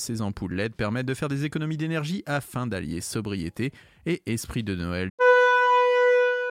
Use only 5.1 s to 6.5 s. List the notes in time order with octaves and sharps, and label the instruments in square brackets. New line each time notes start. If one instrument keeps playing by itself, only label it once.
[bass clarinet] B4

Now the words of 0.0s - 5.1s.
Ces ampoules LED permettent de faire des économies d'énergie afin d'allier sobriété et esprit de Noël